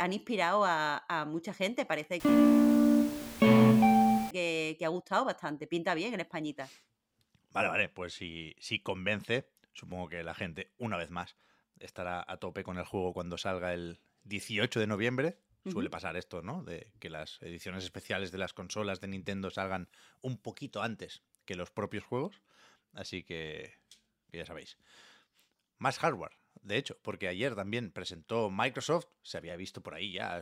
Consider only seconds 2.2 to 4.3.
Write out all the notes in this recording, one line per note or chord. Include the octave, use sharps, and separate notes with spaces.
A#3 D4
B2 A3 A4 C#5
G5